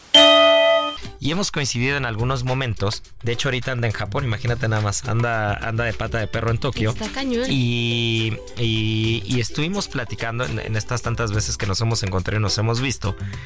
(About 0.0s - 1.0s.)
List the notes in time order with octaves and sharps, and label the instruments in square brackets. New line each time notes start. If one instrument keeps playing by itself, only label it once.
[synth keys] D4 D#6 [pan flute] E5 [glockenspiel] G7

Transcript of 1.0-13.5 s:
Y hemos coincidido en algunos momentos. De hecho, ahorita anda en Japón, imagínate nada más. Anda, anda de pata de perro en Tokio. Está cañón. Y, y- y estuvimos platicando en, en estas tantas veces que nos hemos encontrado y nos hemos visto.